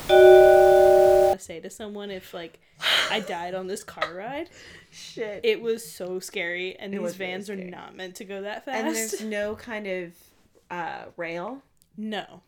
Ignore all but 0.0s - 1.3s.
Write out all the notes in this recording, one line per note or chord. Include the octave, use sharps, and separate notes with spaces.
F#4 D5 D#5 G5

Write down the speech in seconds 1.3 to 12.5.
to say to someone if like I died on this car ride. Shit. It was so scary and It these was really vans are not meant to go that fast. and there's no kind of uh, rail no.